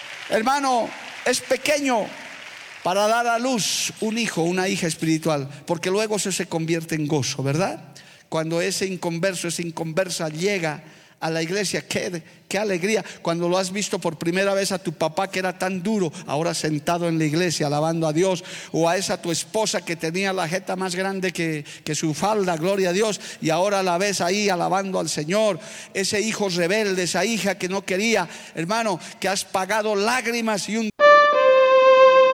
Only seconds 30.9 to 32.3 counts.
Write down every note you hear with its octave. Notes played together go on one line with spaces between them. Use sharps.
D5
C5